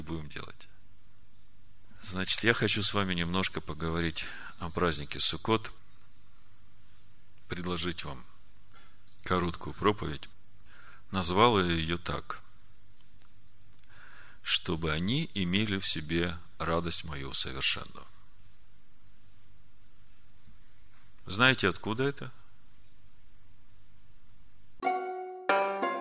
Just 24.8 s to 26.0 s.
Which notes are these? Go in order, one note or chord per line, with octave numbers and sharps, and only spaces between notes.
F#4 F5 F#5
G3
F4 C#5 F5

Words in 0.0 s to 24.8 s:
будем делать. Значит, я хочу с вами немножко поговорить о празднике Суккот– предложить вам короткую проповедь. Назвал я ее так. Чтобы они имели в себе радость мою совершенную. Знаете, откуда это?